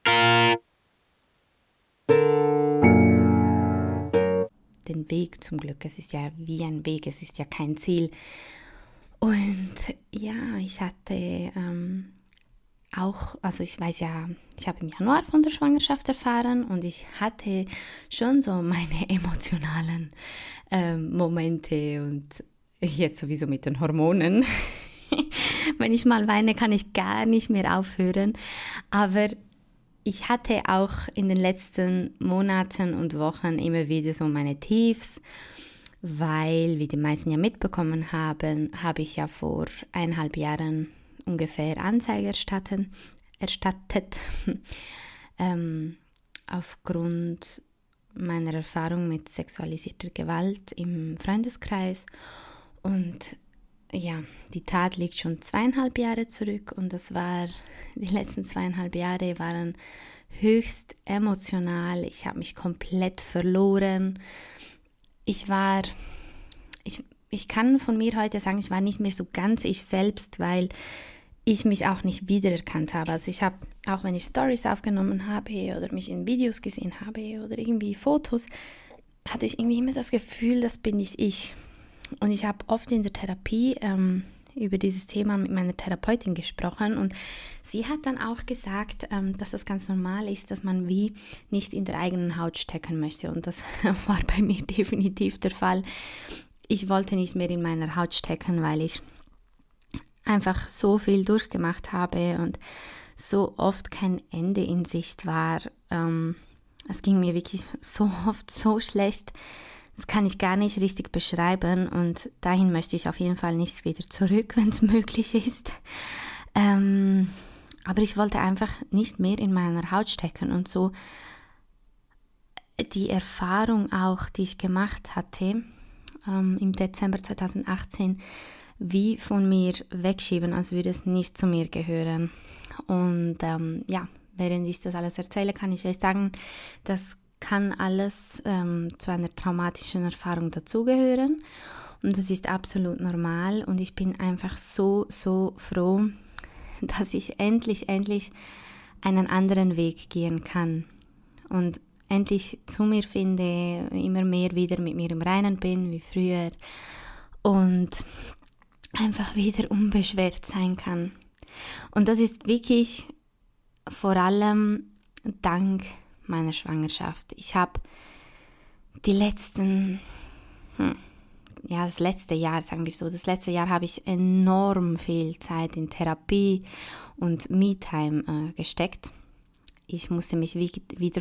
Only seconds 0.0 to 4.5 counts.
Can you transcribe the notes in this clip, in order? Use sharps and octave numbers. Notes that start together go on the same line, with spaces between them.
F4 A#4
D3 A4 A#4
F#2 A#2 C#7
F#2 A#4